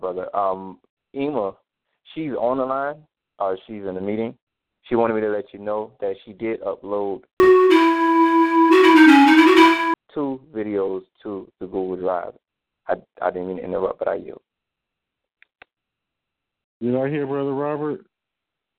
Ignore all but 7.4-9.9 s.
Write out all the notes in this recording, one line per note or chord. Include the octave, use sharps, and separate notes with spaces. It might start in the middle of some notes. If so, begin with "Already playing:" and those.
Already playing: F#4
E4
F#4
E4
D#4
C#4
D#4
E4
F#4
E4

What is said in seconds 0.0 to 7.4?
brother. Um, Ema, she's on the line. or she's in the meeting. She wanted me to let you know that she did upload